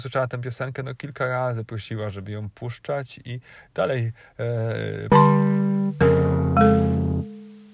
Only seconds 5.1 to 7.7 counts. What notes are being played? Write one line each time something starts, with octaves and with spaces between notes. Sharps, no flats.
D3 G3 A5 C6
F2 C#3 A#4
G#3 A4